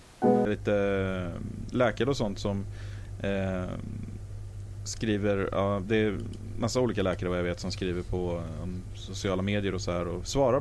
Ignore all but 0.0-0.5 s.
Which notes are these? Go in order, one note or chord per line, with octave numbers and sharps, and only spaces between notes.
B2 G#3 B3 F#5